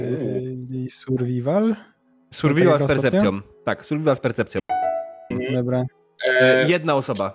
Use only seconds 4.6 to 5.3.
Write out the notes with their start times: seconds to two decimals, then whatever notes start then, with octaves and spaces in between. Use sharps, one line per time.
4.69 F#5
4.82 E5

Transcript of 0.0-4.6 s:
Okay. Czyli survival? Survival z percepcją. Tak, survival z percepcją.